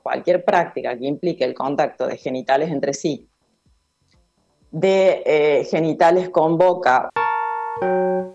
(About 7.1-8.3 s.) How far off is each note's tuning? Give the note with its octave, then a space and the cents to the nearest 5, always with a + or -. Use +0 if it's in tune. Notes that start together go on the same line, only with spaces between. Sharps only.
A#4 +0 A5 +0 C#6 +0
F#3 -5 G5 +0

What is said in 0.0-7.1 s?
cualquier práctica que implique el contacto de genitales entre sí, de eh, genitales con boca